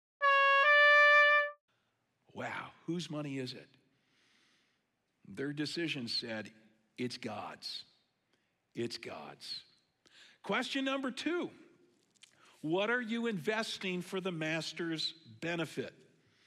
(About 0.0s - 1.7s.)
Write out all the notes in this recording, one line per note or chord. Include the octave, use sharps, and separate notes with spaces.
C#5
D5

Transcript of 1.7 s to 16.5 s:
Wow, whose money is it? Their decision said, it's God's. it's God's. Question number two What are you investing for the master's benefit?